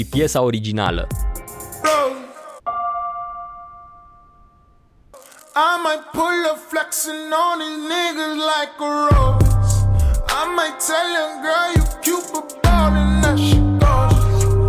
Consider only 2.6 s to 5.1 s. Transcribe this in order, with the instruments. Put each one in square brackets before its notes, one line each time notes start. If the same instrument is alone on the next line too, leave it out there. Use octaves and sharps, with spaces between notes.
[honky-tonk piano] F5 [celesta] D6